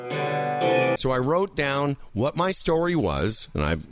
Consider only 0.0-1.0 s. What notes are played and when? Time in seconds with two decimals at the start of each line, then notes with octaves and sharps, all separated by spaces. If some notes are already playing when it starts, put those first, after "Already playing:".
Already playing: B2
0.10 D3 G3 B3 C#5
0.61 C3 E3 A3 D5
0.71 D#5
0.81 D5